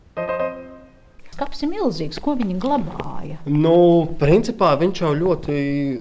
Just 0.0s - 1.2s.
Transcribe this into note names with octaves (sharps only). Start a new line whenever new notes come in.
F3 C5 D#5
C5 D#5
C4 C5 D#5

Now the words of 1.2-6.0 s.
Kaps ir milzīgs, ko viņi glabāja? Nu, principā viņš jau ļoti